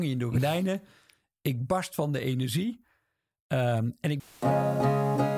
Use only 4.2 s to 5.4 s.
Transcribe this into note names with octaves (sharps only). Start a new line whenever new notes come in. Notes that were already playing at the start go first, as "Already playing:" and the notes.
F2 C#3 G#3 C#4
C#3 G#3 C#4 G#4
C#3 G#3 C#4 G#4